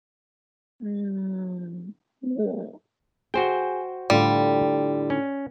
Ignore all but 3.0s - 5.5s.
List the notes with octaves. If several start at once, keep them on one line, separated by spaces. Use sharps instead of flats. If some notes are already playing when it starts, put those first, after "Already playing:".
F#4 G#4 C5 G5
A2 D3 G3 F4
C#4